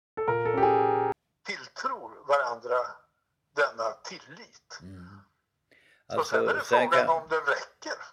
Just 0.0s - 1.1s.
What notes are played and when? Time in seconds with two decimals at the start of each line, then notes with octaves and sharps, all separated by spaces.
0.17 A4
0.28 A#2 A#4
0.45 A4
0.54 C#4 G4
0.63 G#4